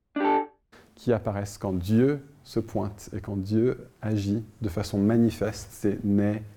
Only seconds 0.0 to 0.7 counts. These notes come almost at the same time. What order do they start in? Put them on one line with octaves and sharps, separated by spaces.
D4 G4 A4